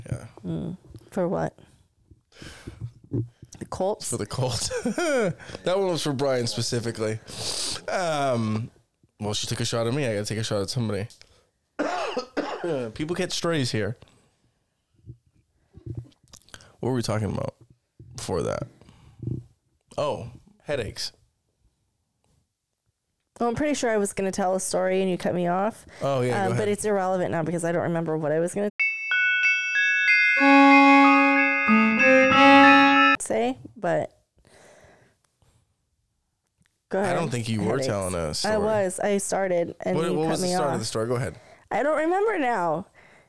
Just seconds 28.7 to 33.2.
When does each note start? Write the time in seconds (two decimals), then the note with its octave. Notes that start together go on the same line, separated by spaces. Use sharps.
28.80 C#7 E7
29.11 F#6
29.43 C#7 E7
29.75 G#6
30.08 C7 D#7
30.39 C#4 G#6
30.71 C7 D#7
31.04 D#6
31.36 G#6 C#7 E7
31.68 A3 D#6
31.99 C4 G#6 C#7 E7
32.32 C#4 E6
32.63 A6 D#7
32.96 E6